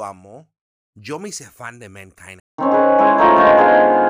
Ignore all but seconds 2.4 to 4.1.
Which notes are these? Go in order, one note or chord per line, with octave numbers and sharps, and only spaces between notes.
D#3 C4 C#4
G#4 B4
G#3 E4 C5
A3 D#4 F4
D#3 G#3 D4 G4
B3 G#4 C5 F5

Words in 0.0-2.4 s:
amó. Yo me hice fan de Mankind